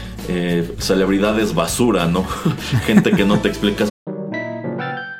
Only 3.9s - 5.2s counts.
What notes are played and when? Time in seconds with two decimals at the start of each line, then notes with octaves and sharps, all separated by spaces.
4.07 D#3 F#3 G3
4.31 A#2 D#4 E4 B6
4.63 A#2 C#3 F3 F#3
4.78 B4 F#5 G5 E6 F6 A6
4.97 G6